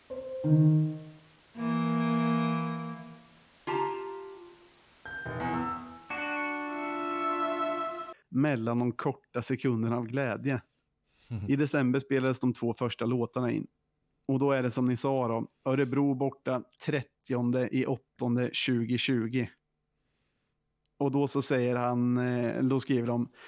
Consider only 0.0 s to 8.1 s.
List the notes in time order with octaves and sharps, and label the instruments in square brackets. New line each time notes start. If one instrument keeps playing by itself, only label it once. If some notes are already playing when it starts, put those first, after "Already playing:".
[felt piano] C5
D#3
[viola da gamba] E3 A#3
[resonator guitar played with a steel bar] F4 G4 A5 A#5
[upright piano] G6
F1
E2
E6
[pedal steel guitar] D4 F#4
[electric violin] F4 E5